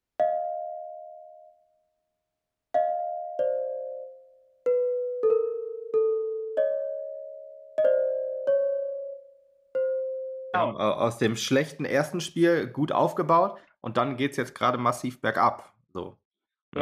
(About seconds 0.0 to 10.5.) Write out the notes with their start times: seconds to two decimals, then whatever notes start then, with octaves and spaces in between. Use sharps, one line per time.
0.20 D#5 F5
2.74 D#5 F5
3.39 C5 D5
4.66 B4
5.23 A4
5.30 A#4
5.94 A4
6.57 C#5 D#5
7.78 D#5
7.84 C5 D5
8.47 C#5
9.75 C5